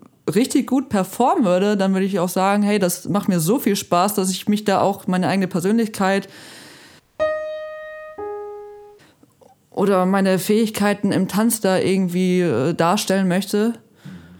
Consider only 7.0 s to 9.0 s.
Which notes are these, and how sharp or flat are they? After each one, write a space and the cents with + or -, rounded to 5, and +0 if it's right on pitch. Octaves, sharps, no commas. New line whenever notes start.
D#5 -10
G#4 -10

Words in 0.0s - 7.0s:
richtig gut performen würde, dann würde ich auch sagen, hey, das macht mir so viel Spaß, dass ich mich da auch meine eigene Persönlichkeit